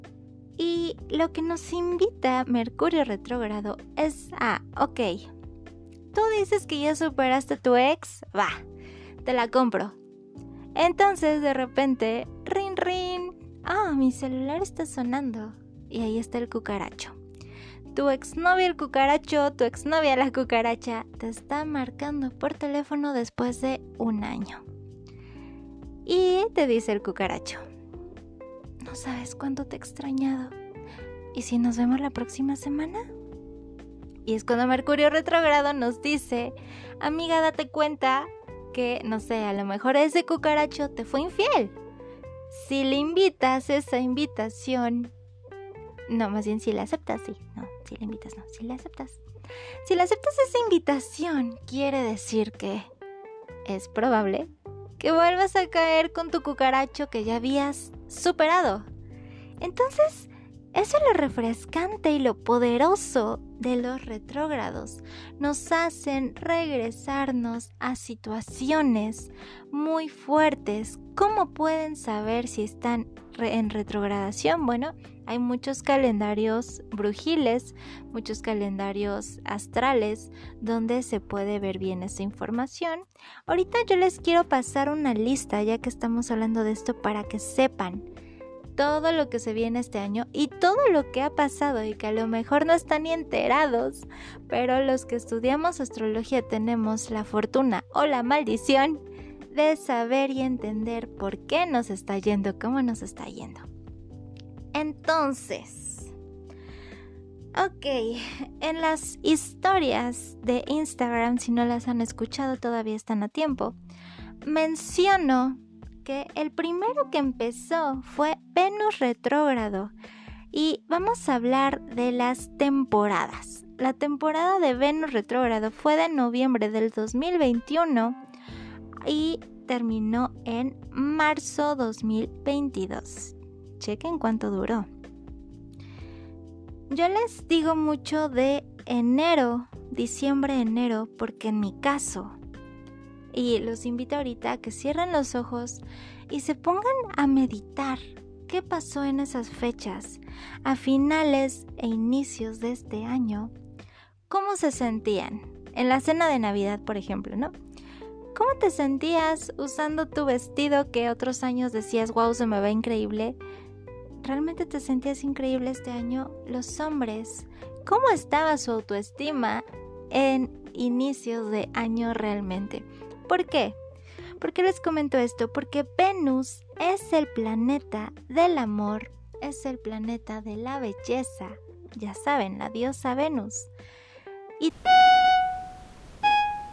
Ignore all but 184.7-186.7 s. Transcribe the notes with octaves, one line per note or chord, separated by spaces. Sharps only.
F#5
G#5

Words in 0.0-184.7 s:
Y lo que nos invita Mercurio retrógrado es a, ok, tú dices que ya superaste tu ex, va, te la compro. Entonces de repente, rin rin, ah, mi celular está sonando y ahí está el cucaracho. Tu exnovia el cucaracho, tu exnovia la cucaracha, te está marcando por teléfono después de un año. Y te dice el cucaracho, no sabes cuánto te he extrañado. ¿Y si nos vemos la próxima semana? Y es cuando Mercurio retrógrado nos dice, amiga, date cuenta que, no sé, a lo mejor ese cucaracho te fue infiel. Si le invitas esa invitación, no, más bien si la aceptas, sí, no, si le invitas, no, si la aceptas. Si le aceptas esa invitación, quiere decir que es probable que vuelvas a caer con tu cucaracho que ya habías superado. Entonces, eso es lo refrescante y lo poderoso de los retrógrados. Nos hacen regresarnos a situaciones muy fuertes. ¿Cómo pueden saber si están en retrogradación? Bueno, hay muchos calendarios brujiles, muchos calendarios astrales donde se puede ver bien esa información. Ahorita yo les quiero pasar una lista ya que estamos hablando de esto para que sepan todo lo que se viene este año y todo lo que ha pasado y que a lo mejor no están ni enterados, pero los que estudiamos astrología tenemos la fortuna o la maldición de saber y entender por qué nos está yendo, cómo nos está yendo. Entonces, ok, en las historias de Instagram, si no las han escuchado todavía están a tiempo, menciono que el primero que empezó fue Venus retrógrado y vamos a hablar de las temporadas. La temporada de Venus retrógrado fue de noviembre del 2021 y terminó en marzo 2022. Chequen cuánto duró. Yo les digo mucho de enero, diciembre, enero, porque en mi caso y los invito ahorita a que cierren los ojos y se pongan a meditar qué pasó en esas fechas, a finales e inicios de este año, cómo se sentían. En la cena de Navidad, por ejemplo, ¿no? ¿Cómo te sentías usando tu vestido que otros años decías, wow, se me ve increíble? ¿Realmente te sentías increíble este año? Los hombres, ¿cómo estaba su autoestima en inicios de año realmente? ¿Por qué? ¿Por qué les comento esto? Porque Venus es el planeta del amor, es el planeta de la belleza, ya saben, la diosa Venus, y